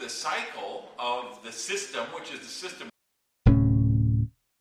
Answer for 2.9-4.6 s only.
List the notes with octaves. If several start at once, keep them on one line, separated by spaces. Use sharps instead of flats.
D1 A2 C3 C#4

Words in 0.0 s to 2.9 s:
the cycle of the system, which is the system